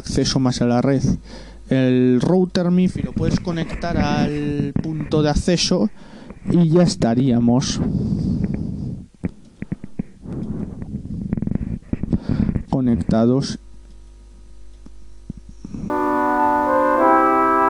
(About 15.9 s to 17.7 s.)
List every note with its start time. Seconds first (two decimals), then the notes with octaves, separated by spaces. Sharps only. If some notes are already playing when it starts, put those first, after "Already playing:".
Already playing: B3 D4 F#4
16.36 A5
16.66 C5
16.97 C4 E4 G4